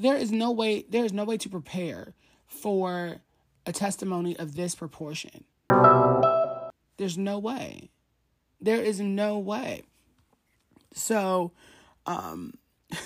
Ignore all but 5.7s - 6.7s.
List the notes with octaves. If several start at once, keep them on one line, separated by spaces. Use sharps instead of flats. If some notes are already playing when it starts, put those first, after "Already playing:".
Already playing: C2 B2 G3 C4
E5
E5